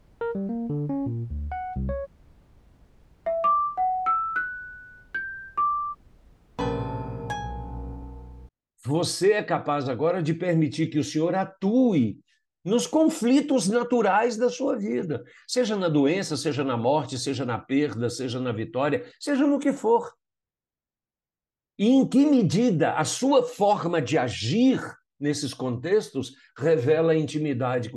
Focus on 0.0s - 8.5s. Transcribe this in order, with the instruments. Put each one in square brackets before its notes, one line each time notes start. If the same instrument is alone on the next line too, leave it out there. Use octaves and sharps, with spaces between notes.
[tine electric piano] A#4
G3
A#3
D3
C#4
A#2
D2
F#5
C2
C#5
[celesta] E5
D6
F#5
E6
F#6
G6
D6
[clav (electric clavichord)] A#1 [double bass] A2 C3 [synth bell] C#4 A#4 A5 [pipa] B4
[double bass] B1 [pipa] G#5